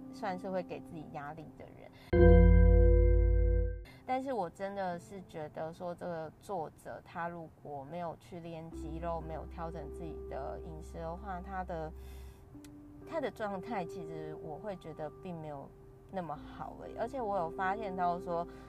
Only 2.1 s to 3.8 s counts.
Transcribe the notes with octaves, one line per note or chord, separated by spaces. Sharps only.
G#1 F2 F4 B4 G6 C7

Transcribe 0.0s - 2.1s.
算是会给自己压力的人。